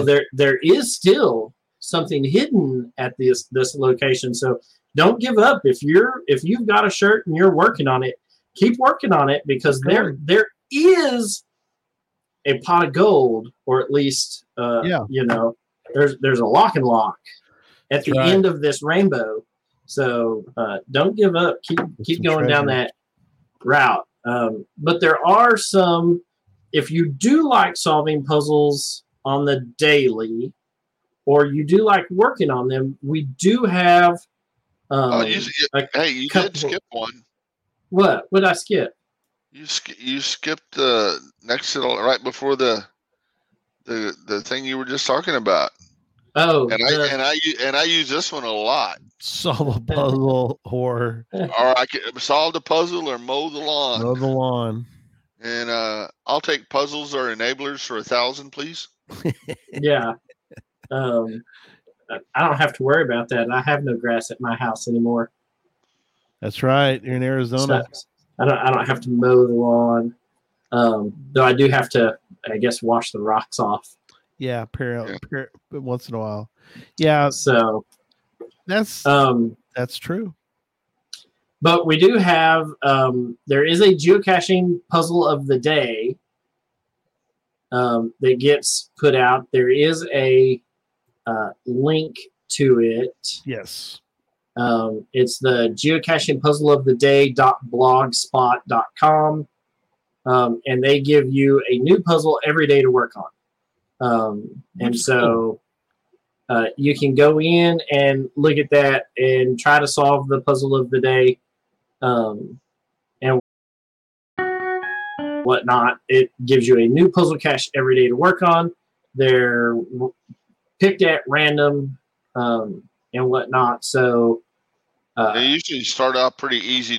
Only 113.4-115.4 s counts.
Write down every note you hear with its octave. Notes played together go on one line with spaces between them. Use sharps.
F#4
F#4
G#5
D4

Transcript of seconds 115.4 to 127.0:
whatnot. It gives you a new puzzle cache every day to work on. They're picked at random um, and whatnot. So uh, They usually start out pretty easy